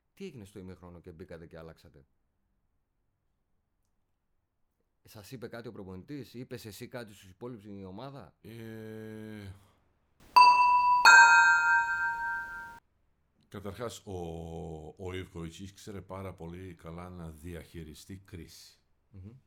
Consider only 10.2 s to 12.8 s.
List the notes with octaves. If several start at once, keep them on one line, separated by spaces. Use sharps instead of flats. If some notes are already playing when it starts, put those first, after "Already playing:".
B5
A#5 F6 G6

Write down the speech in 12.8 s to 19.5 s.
καταρχάς, ο, ο Ιβκοβιτς ήξερε πάρα πολύ καλά να διαχειριστεί κρίση. Μμμ.